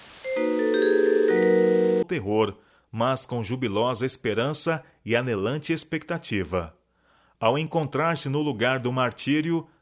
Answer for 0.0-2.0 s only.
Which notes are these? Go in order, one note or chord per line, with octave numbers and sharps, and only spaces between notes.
C5
A#3 D#4 F#4 B4
A4
G4
G#4
A4
F#3 A#3 D#4 F#4 A#4
B4
A#4